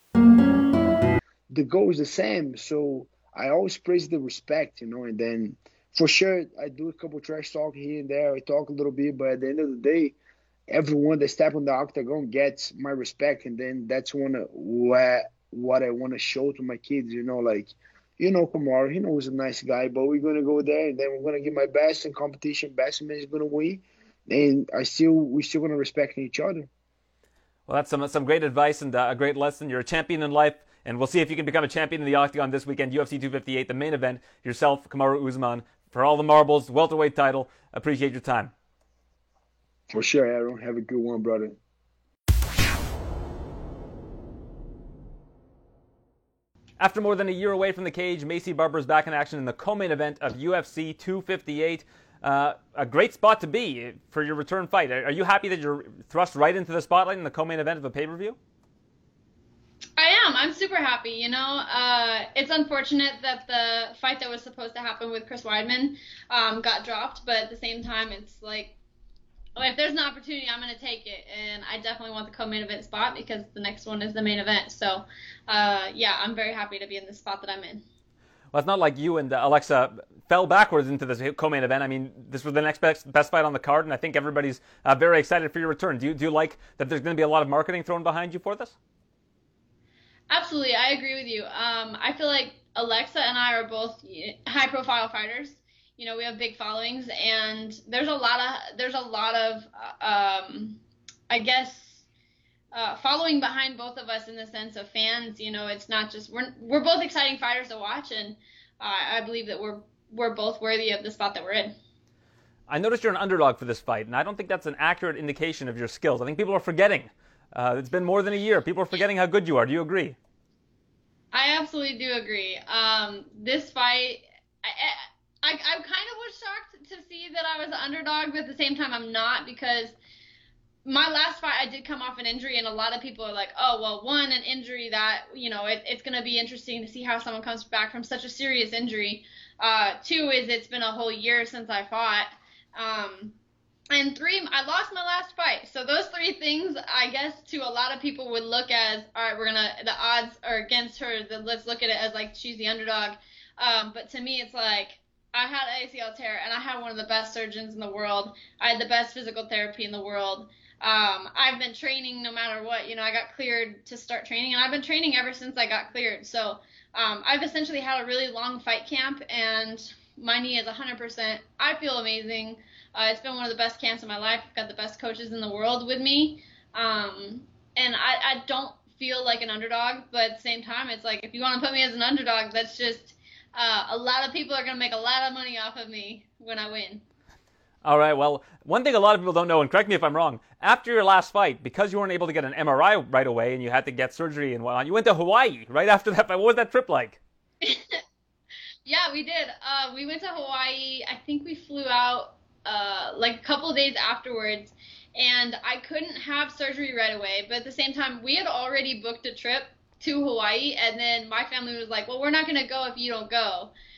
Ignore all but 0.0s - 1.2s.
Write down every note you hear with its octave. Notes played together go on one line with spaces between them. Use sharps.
A#3
C#4
E4
B2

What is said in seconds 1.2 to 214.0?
the goal is the same. So I always praise the respect, you know, and then for sure I do a couple trash talk here and there. I talk a little bit, but at the end of the day, everyone that step on the octagon gets my respect, and then that's one of what what I want to show to my kids. You know, like you know Kamaru, he knows a nice guy, but we're gonna go there and then we're gonna give my best in competition. Best man is gonna win, and I still we're still gonna respect each other. Well, that's some some great advice and uh, a great lesson. You're a champion in life. And we'll see if you can become a champion in the Octagon this weekend, UFC 258, the main event. Yourself, Kamaru Usman, for all the marbles, welterweight title. Appreciate your time. For sure, Aaron. Have a good one, brother. After more than a year away from the cage, Maycee Barber is back in action in the co-main event of UFC 258. Uh, a great spot to be for your return fight. Are you happy that you're thrust right into the spotlight in the co-main event of a pay-per-view? I am. I'm super happy. You know, uh, it's unfortunate that the fight that was supposed to happen with Chris Weidman um, got dropped, but at the same time, it's like, if there's an opportunity, I'm going to take it, and I definitely want the co-main event spot because the next one is the main event. So, uh, yeah, I'm very happy to be in the spot that I'm in. Well, it's not like you and uh, Alexa fell backwards into this co-main event. I mean, this was the next best, best fight on the card, and I think everybody's uh, very excited for your return. Do you do you like that? There's going to be a lot of marketing thrown behind you for this? Absolutely, I agree with you. Um, I feel like Alexa and I are both high-profile fighters. You know, we have big followings, and there's a lot of there's a lot of um, I guess uh, following behind both of us in the sense of fans. You know, it's not just we're we're both exciting fighters to watch, and uh, I believe that we're we're both worthy of the spot that we're in. I noticed you're an underdog for this fight, and I don't think that's an accurate indication of your skills. I think people are forgetting uh, it's been more than a year. People are forgetting how good you are. Do you agree? I absolutely do agree. Um, this fight, I, I, I kind of was shocked to see that I was an underdog, but at the same time, I'm not because my last fight, I did come off an injury, and a lot of people are like, oh, well, one, an injury that, you know, it, it's going to be interesting to see how someone comes back from such a serious injury. Uh, two is it's been a whole year since I fought. Um, and three, I lost my last fight. So those three things, I guess, to a lot of people would look as, all right, we're gonna, the odds are against her. The, let's look at it as like she's the underdog. Um, but to me, it's like I had ACL tear, and I had one of the best surgeons in the world. I had the best physical therapy in the world. Um, I've been training no matter what. You know, I got cleared to start training, and I've been training ever since I got cleared. So um, I've essentially had a really long fight camp, and my knee is 100%. I feel amazing. Uh, it's been one of the best camps of my life. I've got the best coaches in the world with me. Um, and I, I don't feel like an underdog, but at the same time, it's like if you want to put me as an underdog, that's just uh, a lot of people are going to make a lot of money off of me when I win. All right. Well, one thing a lot of people don't know, and correct me if I'm wrong, after your last fight, because you weren't able to get an MRI right away and you had to get surgery and whatnot, you went to Hawaii right after that fight. What was that trip like? Yeah, we did. Uh, we went to Hawaii. I think we flew out uh, like a couple days afterwards, and I couldn't have surgery right away. But at the same time, we had already booked a trip to Hawaii, and then my family was like, "Well, we're not gonna go if you don't go,"